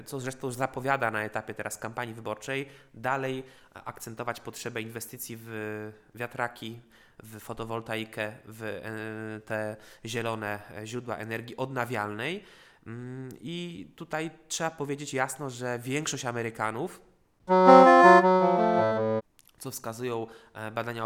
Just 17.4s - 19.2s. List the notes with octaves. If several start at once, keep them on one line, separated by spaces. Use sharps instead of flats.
F#3
C4
F4
F#3
F#3
F3
A3
A2
A2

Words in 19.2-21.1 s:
co wskazują e, badania